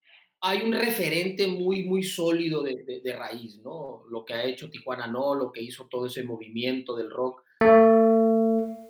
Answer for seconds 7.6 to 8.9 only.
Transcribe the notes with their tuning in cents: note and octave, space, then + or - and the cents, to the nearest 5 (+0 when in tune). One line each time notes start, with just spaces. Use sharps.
A3 +35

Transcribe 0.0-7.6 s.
hay un referente muy, muy sólido de, de, raíz, ¿no? Lo que ha hecho Tijuana No, lo que hizo todo ese movimiento del rock